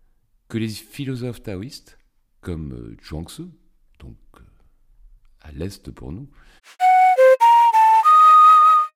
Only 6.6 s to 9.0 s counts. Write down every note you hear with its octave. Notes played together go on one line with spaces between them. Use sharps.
F#5
C5
A#5
A5
D#6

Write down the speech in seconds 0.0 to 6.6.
que les philosophes taoïstes, comme euh, Chuang-Tzu, donc euh, à l'Est pour nous,